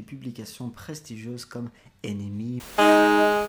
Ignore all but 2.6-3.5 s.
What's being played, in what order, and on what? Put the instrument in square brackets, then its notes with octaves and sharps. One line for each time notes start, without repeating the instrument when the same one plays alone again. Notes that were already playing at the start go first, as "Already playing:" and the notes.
[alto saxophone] G#3 [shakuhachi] D#4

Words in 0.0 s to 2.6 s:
publications prestigieuses comme Enemy,